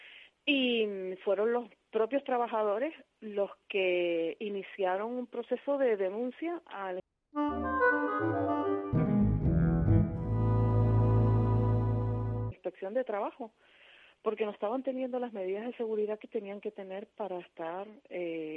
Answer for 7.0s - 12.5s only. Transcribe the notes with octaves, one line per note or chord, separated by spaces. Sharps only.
D4
D#2
C5
B4
D4
G#4
A2
G2
D4
G4
B2 D#3 B3
G#3
G#1
F#1 B1 E2
G#1 G#2 D3 E3
A1 B3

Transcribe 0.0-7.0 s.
y mm, fueron los propios trabajadores los que iniciaron un proceso de denuncia a la